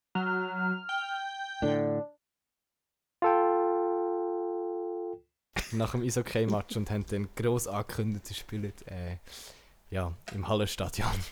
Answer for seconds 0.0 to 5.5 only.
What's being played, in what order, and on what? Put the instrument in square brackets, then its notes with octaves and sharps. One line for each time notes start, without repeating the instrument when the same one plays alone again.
[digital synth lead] F#3 [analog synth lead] F6
[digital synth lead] G5
[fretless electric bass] A2 D3 [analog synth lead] D4
[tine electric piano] F4 A4 G5